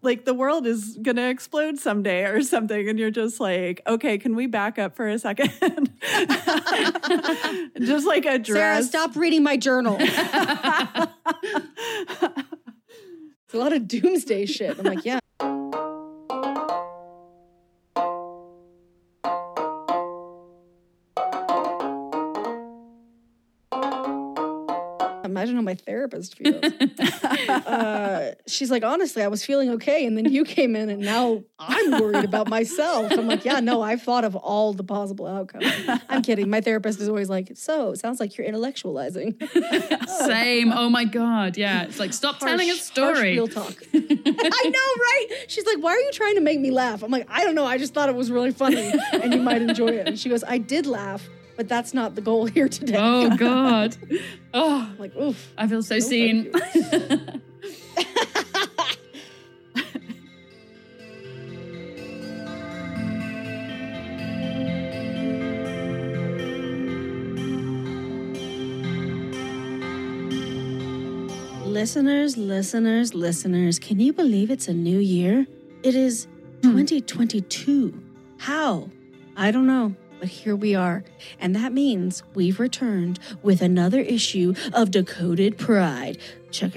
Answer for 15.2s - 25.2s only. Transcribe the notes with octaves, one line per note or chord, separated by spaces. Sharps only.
C#3 C#4
D#3 D#4
C4
C#4
D#4
F3 F4
F3 F4
F3 F4
D#3 D#4
F3 F4
F#3 F#4
F#3 F#4
F3 F4
D#4
F3 F4
C#3 C#4
D#3 D#4
G#3
A#3
C4
C#4
C4
C#3 C#4
D#3 D#4
F3 F4
F#3 F#4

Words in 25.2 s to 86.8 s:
imagine how my therapist feels. uh, she's like, honestly, I was feeling okay. And then you came in and now I'm worried about myself. I'm like, yeah, no, I've thought of all the possible outcomes. I'm kidding. My therapist is always like, so it sounds like you're intellectualizing. Same. Oh my God. Yeah. It's like, stop harsh, telling a story. Real talk. I know, right? She's like, why are you trying to make me laugh? I'm like, I don't know. I just thought it was really funny and you might enjoy it. And she goes, I did laugh but that's not the goal here today. Oh God. Oh, like oof. I feel so no, seen. listeners, listeners, listeners, can you believe it's a new year? It is hmm. 2022. How? I don't know but here we are. And that means we've returned with another issue of Decoded Pride. Check